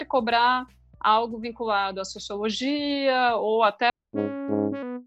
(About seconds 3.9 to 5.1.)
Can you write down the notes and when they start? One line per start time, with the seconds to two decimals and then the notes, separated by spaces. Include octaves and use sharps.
4.15 G#2 C#4
4.48 G#2
4.72 C#4
4.83 B3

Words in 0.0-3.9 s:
cobrar algo vinculado à sociologia ou até